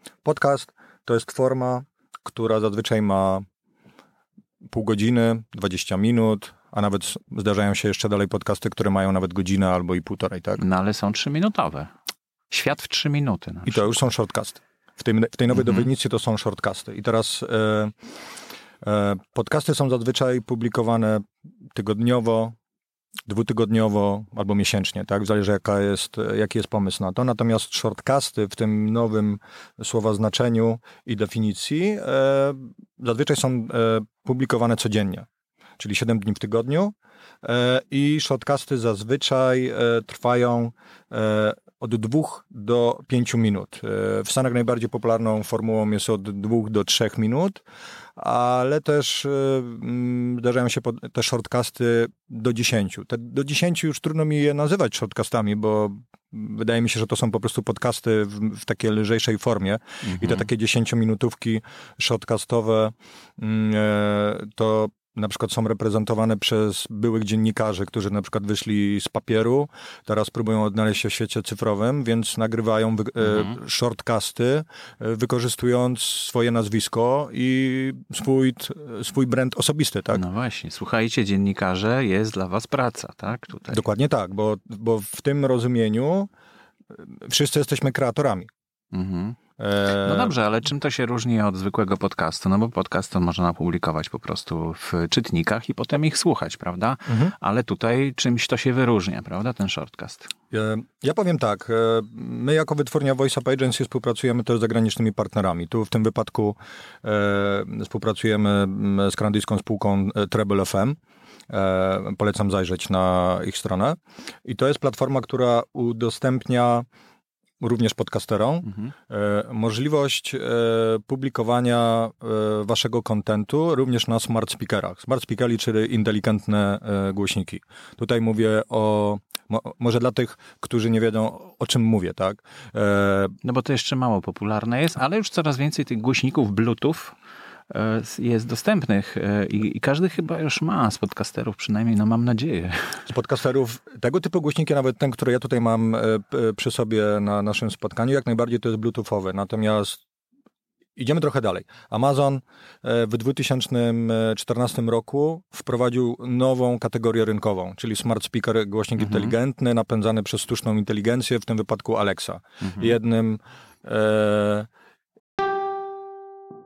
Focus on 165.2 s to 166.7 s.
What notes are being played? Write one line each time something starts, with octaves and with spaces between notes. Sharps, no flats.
G4